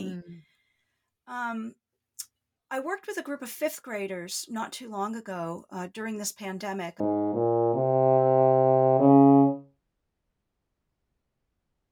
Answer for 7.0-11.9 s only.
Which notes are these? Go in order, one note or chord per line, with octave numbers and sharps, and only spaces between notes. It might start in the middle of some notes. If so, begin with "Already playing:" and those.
Already playing: G#2
A#2
C3
C#3